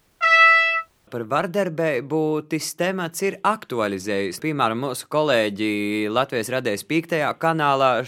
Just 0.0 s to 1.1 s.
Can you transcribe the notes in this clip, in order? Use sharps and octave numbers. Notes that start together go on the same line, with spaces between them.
E5